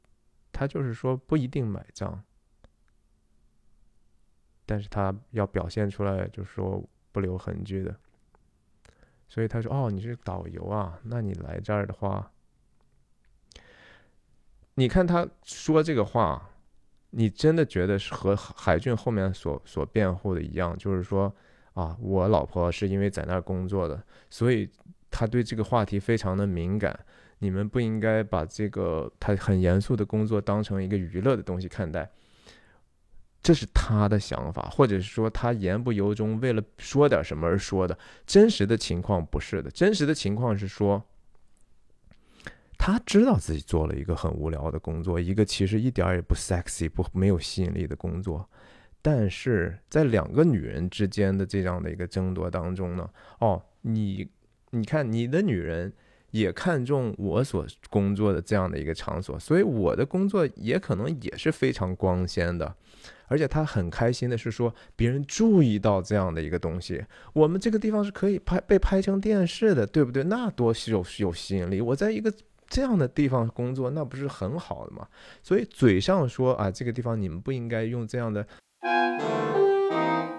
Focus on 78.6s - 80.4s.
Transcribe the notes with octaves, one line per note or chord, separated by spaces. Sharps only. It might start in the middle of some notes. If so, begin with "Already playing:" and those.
B3 F4 G5 G#5
D3 E3 F3 G3 A3 A#3
G4
E3 A#3 C4 D#4